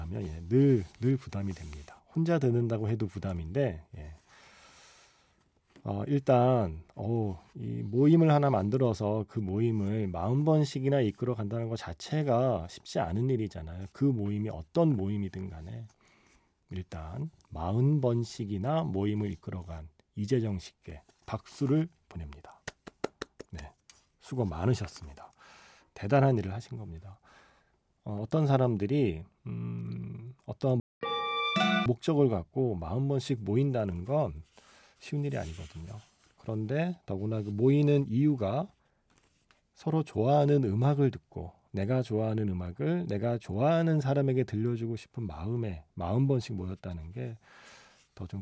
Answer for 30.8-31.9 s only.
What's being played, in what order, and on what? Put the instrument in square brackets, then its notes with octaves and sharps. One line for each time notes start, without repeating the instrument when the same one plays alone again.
[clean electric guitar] A#4 C5 G#5 [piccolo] D6
[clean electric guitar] F#3 G#3 F4 [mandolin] E5 F#5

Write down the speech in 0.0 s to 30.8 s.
하면 예, 늘, 늘 부담이 됩니다. 혼자 듣는다고 해도 부담인데 예, 어, 일단 어, 이 모임을 하나 만들어서 그 모임을 마흔 번씩이나 이끌어 간다는 것 자체가 쉽지 않은 일이잖아요. 그 모임이 어떤 모임이든 간에 일단 마흔 번씩이나 모임을 이끌어 간 이재정 씨께 박수를 보냅니다. 네, 수고 많으셨습니다. 대단한 일을 하신 겁니다. 어, 어떤 사람들이 음, 어떤